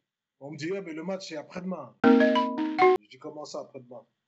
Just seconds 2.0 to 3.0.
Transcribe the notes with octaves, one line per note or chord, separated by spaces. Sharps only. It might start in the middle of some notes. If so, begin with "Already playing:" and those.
A#3 C4 D#4 A#4
D#5
B5
D#4
F#4 F#5